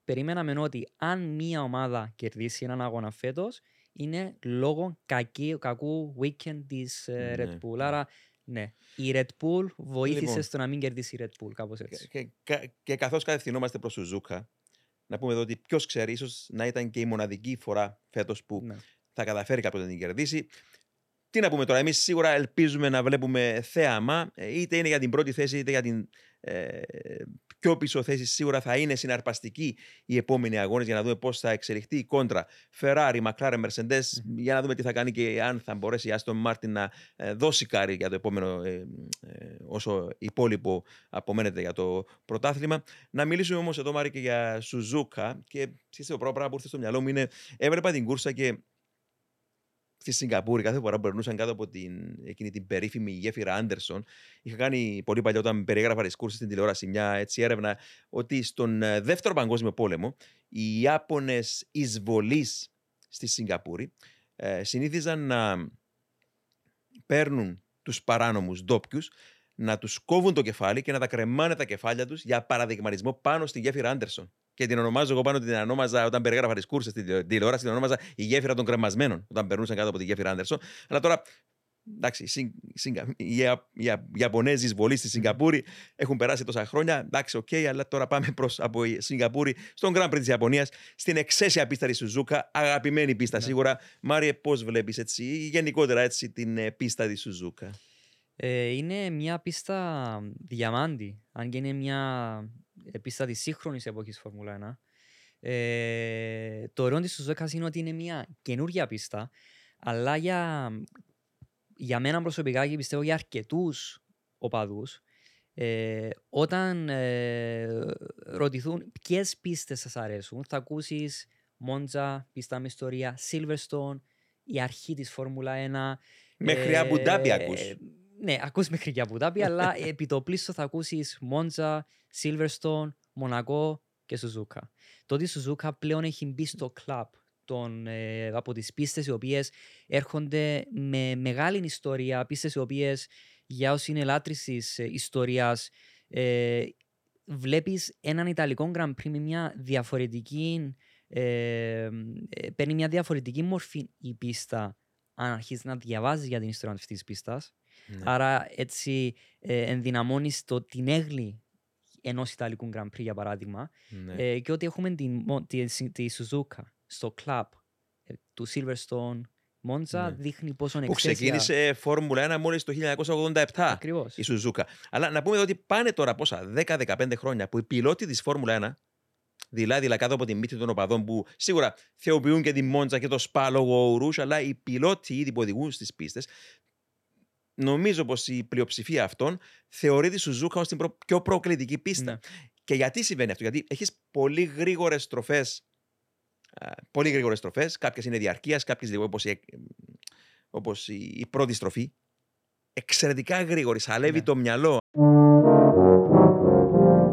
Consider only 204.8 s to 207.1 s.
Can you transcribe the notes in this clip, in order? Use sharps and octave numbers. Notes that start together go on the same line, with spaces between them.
D3 D4
C#3 A3 D4 D#4 F4 A#4
F#2 A#2
G#2 B2 D#3 E3 F#3 G3
C#2 F#2 F3
D2 A#2 F3 G3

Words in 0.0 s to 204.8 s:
Περιμέναμε ότι αν μια ομάδα κερδίσει έναν αγώνα φέτος είναι λόγω κακή, κακού weekend της ε, Ναι. Red Bull. Άρα ναι, η Red Bull βοήθησε Λοιπόν. στο να μην κερδίσει η Red Bull, κάπως έτσι. Και, και, και καθώς κατευθυνόμαστε προς Σουζούκα, να πούμε εδώ ότι ποιος ξέρει, ίσως να ήταν και η μοναδική φορά φέτος που Ναι. θα καταφέρει κάποιος να την κερδίσει. Τι να πούμε τώρα, εμείς σίγουρα ελπίζουμε να βλέπουμε θέαμα, ε, είτε είναι για την πρώτη θέση, είτε για την ε, πιο πίσω θέση. Σίγουρα θα είναι συναρπαστική οι επόμενοι αγώνες για να δούμε πώς θα εξελιχθεί η κόντρα Ferrari, McLaren, Mercedes, για να δούμε τι θα κάνει και αν θα μπορέσει η Aston Martin να ε, δώσει κάρι για το επόμενο, ε, ε, όσο υπόλοιπο απομένεται για το πρωτάθλημα. Να μιλήσουμε όμως εδώ, Μάρη, και για Σουζούκα. Και ξέρετε, το πρώτο πράγμα που ήρθε στο μυαλό μου είναι έβλεπα την κούρσα και στη Σιγκαπούρη, κάθε φορά που περνούσαν κάτω από την, εκείνη την περίφημη γέφυρα Άντερσον, είχα κάνει πολύ παλιά όταν περιέγραφα τις κούρσες στην τηλεόραση μια έτσι έρευνα ότι στον ε, δεύτερο παγκόσμιο πόλεμο οι Ιάπωνες εισβολής στη Σιγκαπούρη ε, συνήθιζαν να παίρνουν τους παράνομους ντόπιους, να τους κόβουν το κεφάλι και να τα κρεμάνε τα κεφάλια τους για παραδειγματισμό πάνω στη γέφυρα Άντερσον. Και την ονομάζω εγώ πάνω την ονόμαζα όταν περιέγραφα τις κούρσες στην τηλε- τηλεόραση, την ονόμαζα η γέφυρα των κρεμασμένων όταν περνούσαν κάτω από τη γέφυρα Άντερσον. Αλλά τώρα, εντάξει, οι, Σιγκ- Σιγκα- οι, Ια- οι Ια- οι Ιαπωνέζοι εισβολή στη Σιγκαπούρη έχουν περάσει τόσα χρόνια. Εντάξει, οκ, αλλά τώρα πάμε προς από τη Σιγκαπούρη στον Grand Prix της Ιαπωνίας, στην εξαίσια πίστα της Σουζούκα. Αγαπημένη πίστα σίγουρα. Μάριε, πώς βλέπεις έτσι, ή γενικότερα έτσι την ε, πίστα της Σουζούκα. Ε, είναι μια πίστα διαμάντη, αν και είναι μια ε, πίστα της σύγχρονης εποχής Φόρμουλα 1. Ε, το ωραίο της Σουζούκας είναι ότι είναι μια καινούργια πίστα, αλλά για, για μένα προσωπικά και πιστεύω για αρκετούς οπαδούς, ε, όταν ε, ρωτηθούν ποιες πίστες σας αρέσουν, θα ακούσεις Μόντζα, πίστα με ιστορία, Silverstone, η αρχή της Φόρμουλα 1, Μέχρι ε, Αμπουντάμπι ακούς. Ναι, ακούς μέχρι και Αμπουντάμπι, αλλά επί το πλήστο θα ακούσεις Μόντζα, Silverstone, Μονακό και Σουζούκα. Το ότι η Σουζούκα πλέον έχει μπει στο κλαμπ των, ε, από τις πίστες οι οποίες έρχονται με μεγάλη ιστορία, πίστες οι οποίες για όσοι είναι λάτρεις της ε, ιστορίας ε, βλέπεις έναν Ιταλικό Grand Prix με μια διαφορετική ε, ε, παίρνει μια διαφορετική μορφή η πίστα αν αρχίσεις να διαβάζεις για την ιστορία αυτής της πίστας. Ναι. Άρα έτσι ε, ενδυναμώνεις την έγκλη ενός Ιταλικού Grand Prix για παράδειγμα. Ναι. Ε, και ότι έχουμε τη, Μο- τη, τη Suzuka στο club ε, του Silverstone Monza Ναι. δείχνει πόσο που εξαίσια... ξεκίνησε Φόρμουλα 1 μόλις το 1987 Ακριβώς. η Σουζούκα. Αλλά να πούμε εδώ ότι πάνε τώρα πόσα, 10-15 χρόνια που οι πιλότοι της Φόρμουλα 1 δειλά-δειλά κάτω από τη μύτη των οπαδών που σίγουρα θεοποιούν και τη Μόντζα και το Σπα λόγω ουρούς, αλλά οι πιλότοι ήδη που οδηγούν στις πίστες νομίζω πως η πλειοψηφία αυτών θεωρεί τη Σουζούκα ως την προ- πιο προκλητική πίστα. Ναι. Και γιατί συμβαίνει αυτό, Γιατί έχεις πολύ γρήγορες στροφές α, πολύ γρήγορες στροφές, κάποιες είναι διαρκείας, κάποιες λίγο όπως η, όπως η, η πρώτη στροφή. Εξαιρετικά γρήγορη, σαλεύει Ναι. το μυαλό.